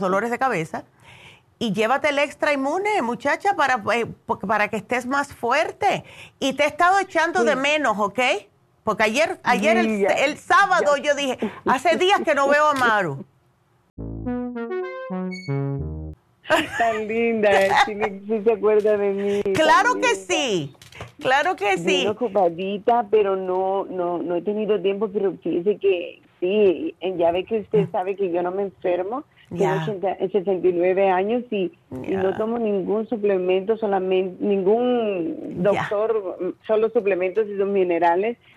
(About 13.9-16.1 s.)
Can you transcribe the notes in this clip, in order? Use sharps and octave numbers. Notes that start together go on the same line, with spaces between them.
A1
B3
A#3
F#4
C5
F#3
C#7
C#3
D#2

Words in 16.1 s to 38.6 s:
Tan linda, sí, se acuerda de mí. Claro que sí, claro que sí. Bien ocupadita, pero no, no, no he tenido tiempo, pero fíjese que sí, ya ve que usted sabe que yo no me enfermo, tengo 69 años y, no tomo ningún suplemento, solamente ningún doctor, solo suplementos y son minerales